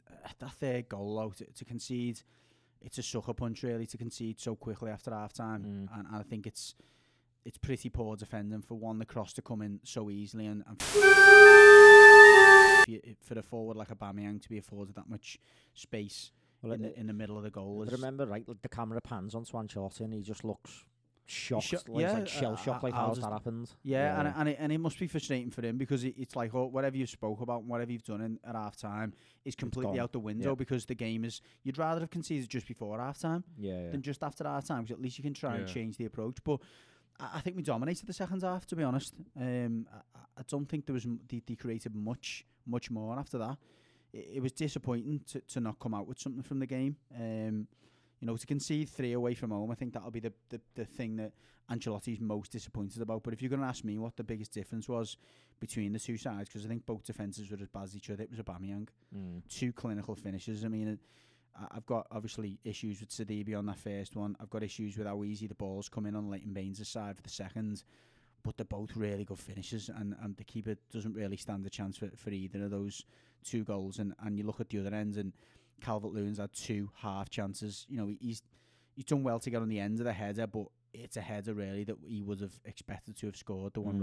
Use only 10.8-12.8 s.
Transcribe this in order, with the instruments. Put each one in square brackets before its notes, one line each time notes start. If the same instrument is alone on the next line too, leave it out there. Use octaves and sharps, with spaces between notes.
[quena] G#4
[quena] G4 [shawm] G5
[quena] G#4
[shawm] A5
A#5
[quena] G4 [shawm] A5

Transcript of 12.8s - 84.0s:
for you, for a forward like Aubameyang to be afforded that much space well, in, it- the, in the middle of the goal. Is, remember, right, like the camera pans onto Ancelotti and he just looks shocked, Sho- like, yeah, like shell uh, shocked, like I'll that happened? Yeah, and and it, and it must be frustrating for him because it, it's like oh, whatever you spoke about and whatever you've done in, at half time is completely out the window Yeah. because the game is. You'd rather have conceded just before half time yeah, yeah. than just after half time because at least you can try and change the approach. But I, I think we dominated the second half. To be honest, um, I, I don't think there was they, they created much much more after that. It, it was disappointing to, to not come out with something from the game. Um, you know, to concede three away from home, I think that'll be the, the, the thing that Ancelotti's most disappointed about. But if you're going to ask me what the biggest difference was between the two sides, because I think both defences were as bad as each other, it was Aubameyang. Mm. Two clinical finishes. I mean, I've got obviously issues with Sidibe on that first one. I've got issues with how easy the balls come in on Leighton Baines' side for the second. But they're both really good finishes, and, and the keeper doesn't really stand a chance for, for either of those two goals. And, and you look at the other end, and Calvert Lewin's had two half chances. You know, he's he's done well to get on the end of the header, but it's a header really that he would have expected to have scored, the one Mm.